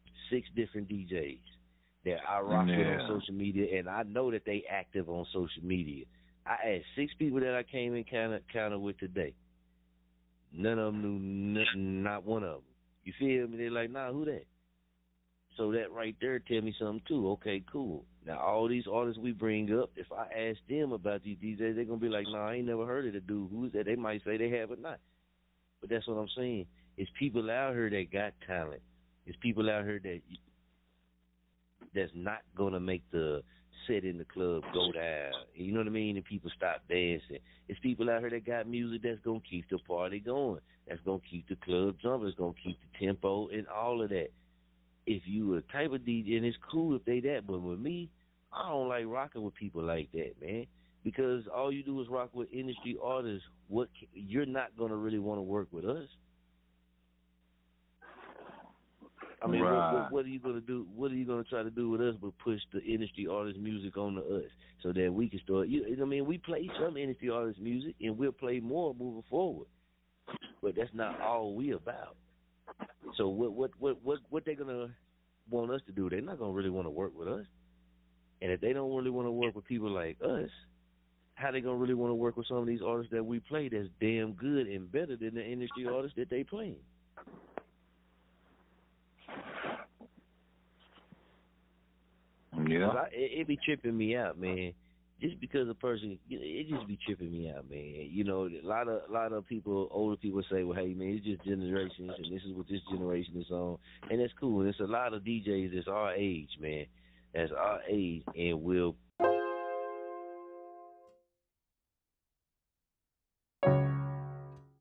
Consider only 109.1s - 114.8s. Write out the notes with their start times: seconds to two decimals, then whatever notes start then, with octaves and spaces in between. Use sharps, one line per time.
109.20 F4 G#4 C5
113.63 C#2 F#3 C#5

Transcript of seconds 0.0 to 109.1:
six different DJs that I rock with on social media, and I know that they active on social media. I asked six people that I came in kind of with today. None of them knew nothing, not one of them. You feel me? They're like, nah, who that? So that right there tell me something too. Okay, cool. Now all these artists we bring up, if I ask them about these DJs, they're gonna be like, nah, I ain't never heard of the dude. Who's that? They might say they have or not. But that's what I'm saying. It's people out here that got talent. It's people out here that that's not gonna make the set in the club go down. You know what I mean? And people stop dancing. It's people out here that got music that's gonna keep the party going. That's gonna keep the club jumping. It's gonna keep the tempo and all of that. If you a type of DJ, and it's cool if they that, but with me, I don't like rocking with people like that, man. Because all you do is rock with industry artists. What you're not gonna really want to work with us. I mean, what, Right. what, what are you gonna do? What are you gonna try to do with us but push the industry artist music on to us so that we can start? You, I mean, we play some industry artist music and we'll play more moving forward, but that's not all we about. So what what what what what they gonna want us to do? They're not gonna really want to work with us, and if they don't really want to work with people like us, how they gonna really want to work with some of these artists that we play that's damn good and better than the industry artists that they playing? Yeah. I, it, it be tripping me out, man. Just because a person, it just be tripping me out, man. You know, a lot of a lot of people, older people say, "Well, hey, man, it's just generations, and this is what this generation is on," and that's cool. And it's a lot of DJs that's our age, man, that's our age, and will